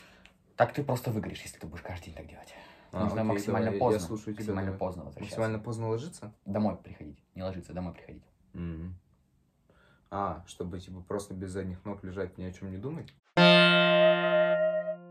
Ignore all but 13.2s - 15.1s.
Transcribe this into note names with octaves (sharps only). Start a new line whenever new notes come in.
F3 D#5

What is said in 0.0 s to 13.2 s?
Так ты просто выгоришь, если ты будешь каждый день так делать. А, Нужно окей, максимально давай, я поздно. слушаю тебя, максимально давай. поздно возвращаться. Максимально поздно ложиться? Домой приходить. Не ложиться, домой приходить. Мгм. А, чтобы типа просто без задних ног лежать, ни о чем не думать?